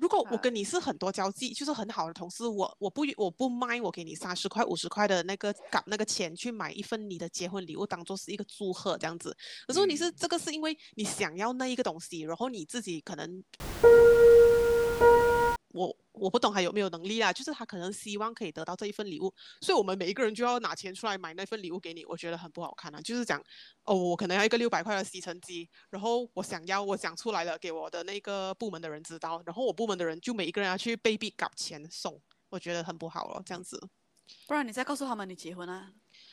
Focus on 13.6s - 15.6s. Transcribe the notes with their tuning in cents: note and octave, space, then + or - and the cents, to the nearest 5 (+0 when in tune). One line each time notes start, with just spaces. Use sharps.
A#4 +10
A#4 +25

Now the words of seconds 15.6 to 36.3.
我我不懂还有没有能力啊，就是他可能希望可以得到这一份礼物，所以我们每一个人就要拿钱出来买那份礼物给你，我觉得很不好看啊。就是讲哦，我可能要一个六百块的吸尘机，然后我想要我讲出来了，给我的那个部门的人知道，然后我部门的人就每一个人要去被逼搞钱送，我觉得很不好了，这样子。不然你再告诉他们你结婚啊。